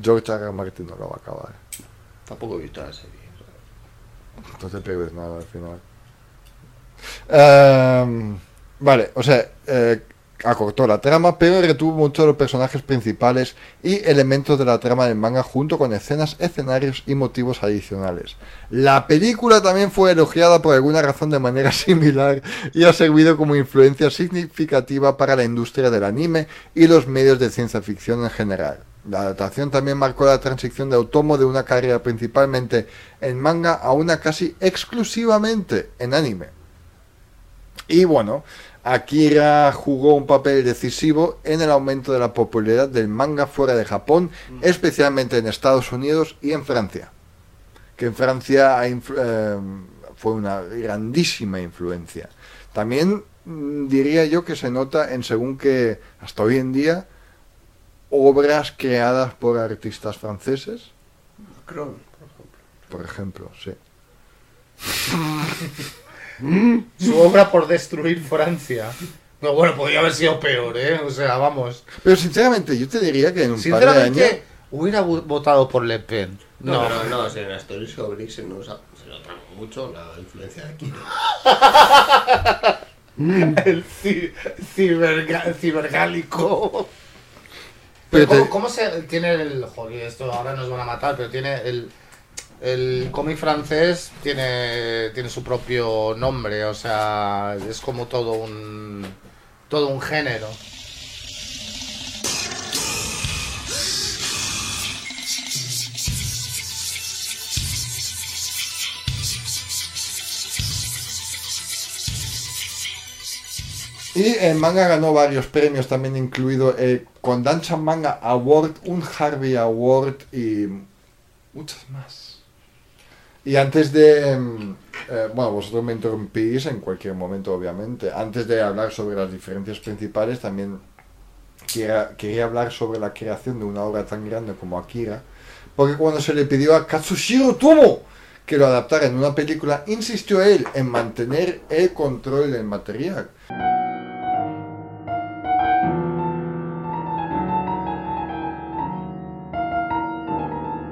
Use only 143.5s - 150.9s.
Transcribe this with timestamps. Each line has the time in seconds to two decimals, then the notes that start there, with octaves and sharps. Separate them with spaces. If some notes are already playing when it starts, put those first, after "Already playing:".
Already playing: B1 B2 F#3 G5
143.59 F#5
144.22 F#5
144.34 A1 G#2 D#3 G3 F5
145.07 F5
145.44 F#5
145.59 G5
145.64 F#5
145.83 E1 E2 C#3 F3
146.19 A5
146.84 A5
146.93 A#5
147.06 A5
147.18 G#5
147.31 D2 C#3 F#3 A5
147.48 A5
147.67 A#5
147.87 G#5
148.05 A5
148.17 G#5
148.29 G5
148.42 G#5
148.73 A5
148.78 D#2 C#3 F#3 A#5
149.53 F5
149.71 F5
149.90 A#5
150.27 E1 D#2 D3 G3 A5
150.39 G#5
150.52 A#5
150.64 A5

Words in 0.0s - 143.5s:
George R. R. Martin no lo va a acabar. Tampoco he visto la serie. No te pierdes nada al final. Ehm, vale, o sea, eh, acortó la trama, pero retuvo muchos de los personajes principales y elementos de la trama del manga junto con escenas, escenarios y motivos adicionales. La película también fue elogiada por alguna razón de manera similar y ha servido como influencia significativa para la industria del anime y los medios de ciencia ficción en general. La adaptación también marcó la transición de Otomo de una carrera principalmente en manga a una casi exclusivamente en anime. Y bueno, Akira jugó un papel decisivo en el aumento de la popularidad del manga fuera de Japón, especialmente en Estados Unidos y en Francia. Que en Francia eh, fue una grandísima influencia. También mm, diría yo que se nota en según que hasta hoy en día obras creadas por artistas franceses, Cron. por ejemplo, sí. Su obra por destruir Francia. No, bueno, podría haber sido peor, ¿eh? O sea, vamos. Pero sinceramente, yo te diría que en un par de años... Sinceramente, hubiera vo- votado por Le Pen. No, No, pero no, si en la story sobre se nos ha- se nota mucho la influencia de aquí. el cibergálico. Pero Pero ¿cómo, te- cómo se tiene el. Joder, esto ahora nos van a matar, pero tiene el. El cómic francés tiene, tiene su propio nombre, o sea, es como todo un. todo un género. Y el manga ganó varios premios, también incluido el Kondansha Manga Award, un Harvey Award y muchas más. Y antes de... mm, eh, bueno, vosotros me interrumpís en cualquier momento, obviamente. Antes de hablar sobre las diferencias principales, también quería, quería hablar sobre la creación de una obra tan grande como Akira. Porque cuando se le pidió a Katsushiro Tomo que lo adaptara en una película, insistió él en mantener el control del material.